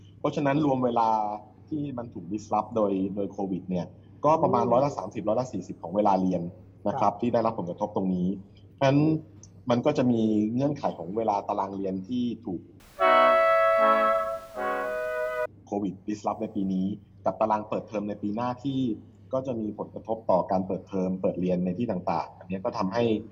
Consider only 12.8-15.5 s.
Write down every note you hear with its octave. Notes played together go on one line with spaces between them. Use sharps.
B3 D#4 F#4 C#5 E5
A3 C#4 E4
G#3 C#4 F#4 B4 D#5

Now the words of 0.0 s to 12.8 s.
เพราะฉะนั้นรวมเวลาที่มันถูกดิสรับโดยโดยโควิด เนี่ยก็ประมาณร้อยละสามสิบร้อยละสี่สิบของเวลาเรียนนะครับ ที่ได้รับผลกระทบตรงนี้เพราะฉะนั้นมันก็จะมีเงื่อนไขของเวลาตารางเรียนที่ถูก